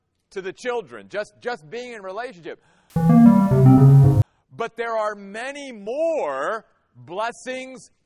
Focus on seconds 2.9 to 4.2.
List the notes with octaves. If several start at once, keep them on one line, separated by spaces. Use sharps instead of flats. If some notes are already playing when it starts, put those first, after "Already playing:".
E3
A#3
G3
C3
C4
C#3
G#2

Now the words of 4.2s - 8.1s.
But there are many more blessings